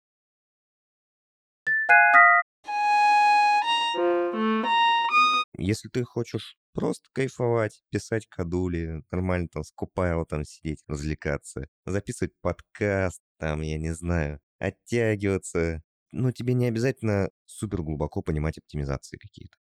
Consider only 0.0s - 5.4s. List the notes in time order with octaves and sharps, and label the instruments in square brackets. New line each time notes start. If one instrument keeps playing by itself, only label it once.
[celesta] A6
F5 G#5 F#6 G#6 C7 D#7
F5 D#6 F6 A#6 B6
[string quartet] G#5
A#5
F3
A3
A#5
D#6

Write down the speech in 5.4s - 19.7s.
Если ты хочешь просто кайфовать, писать кадули, нормально там с Купайло там сидеть, развлекаться, записывать подкаст, там, я не знаю, оттягиваться, ну, тебе не обязательно супер глубоко понимать оптимизации какие-то.